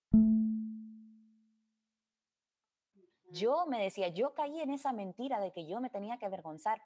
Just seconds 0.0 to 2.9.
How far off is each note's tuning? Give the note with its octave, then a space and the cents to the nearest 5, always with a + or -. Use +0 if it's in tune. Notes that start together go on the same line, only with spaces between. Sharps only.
A3 -5